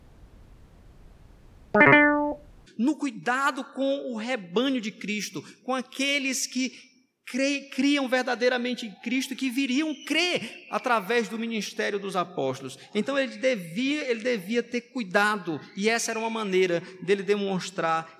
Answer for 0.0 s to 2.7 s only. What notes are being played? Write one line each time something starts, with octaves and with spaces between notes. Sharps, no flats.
G#3
D4
C#3
D4